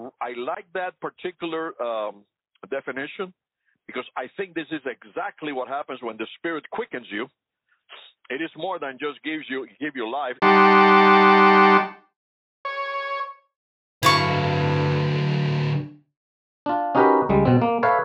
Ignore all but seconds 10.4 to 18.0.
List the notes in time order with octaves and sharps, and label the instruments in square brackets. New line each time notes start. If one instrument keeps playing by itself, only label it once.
[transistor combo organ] G3 D#4 G4 F#5 A5 C6
C#5
[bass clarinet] G2 [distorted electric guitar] D3 F#3 [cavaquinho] E4 F5 C#6
[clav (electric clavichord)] D4 F4
C#4 D#4 F#4 G4 A#4 B4
C#2 G3 G#3
B2 C4
A#3
A4 B4 C#5 E5 F5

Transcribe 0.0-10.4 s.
I like that particular um, definition because I think this is exactly what happens when the Spirit quickens you. It is more than just gives you give you life.